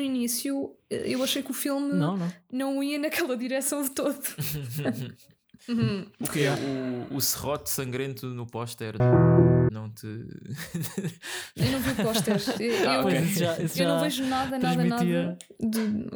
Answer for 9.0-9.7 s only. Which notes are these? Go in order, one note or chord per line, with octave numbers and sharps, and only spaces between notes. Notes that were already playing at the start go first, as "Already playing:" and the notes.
Already playing: B2
E2
E2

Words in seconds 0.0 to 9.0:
no início eh, eu achei que o filme Não, não. não ia naquela direção de todo. O que é o, o serrote sangrento no póster